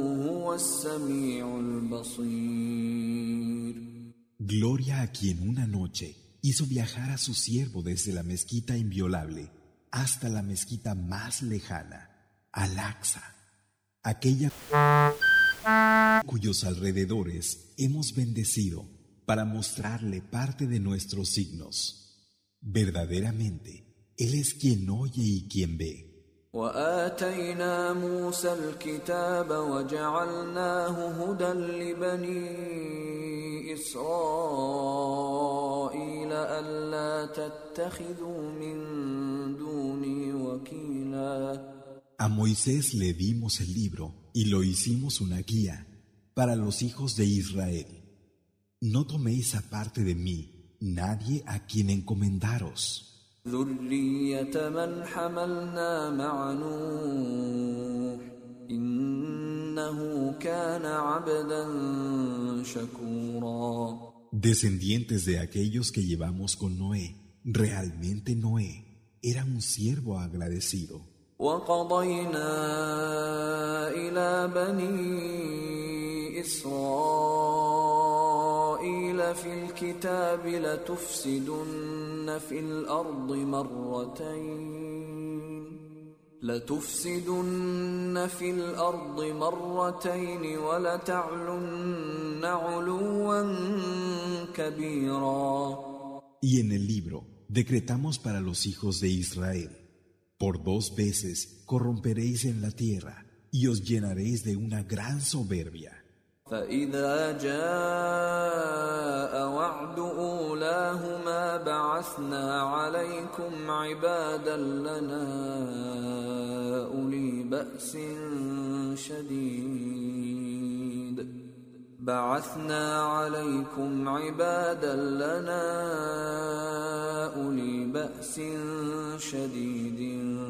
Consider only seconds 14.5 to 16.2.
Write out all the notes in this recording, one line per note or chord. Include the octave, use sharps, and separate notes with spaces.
D3
G6
A3